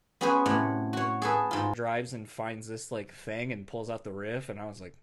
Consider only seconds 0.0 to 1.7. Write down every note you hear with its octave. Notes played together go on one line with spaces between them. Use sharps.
B3 C#4 F#4 G#4 B4 C5
A2 C3 F#5
F#4 C#5
G#4 A4 B4
G#2 F4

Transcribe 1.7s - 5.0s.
drives and finds this like thing and pulls out the riff, and I was like,